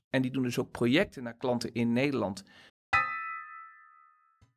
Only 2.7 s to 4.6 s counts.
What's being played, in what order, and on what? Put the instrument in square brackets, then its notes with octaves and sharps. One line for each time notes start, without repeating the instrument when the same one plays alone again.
[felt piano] D#6 E6 A6 B6 D#7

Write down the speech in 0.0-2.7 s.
En die doen dus ook projecten naar klanten in Nederland.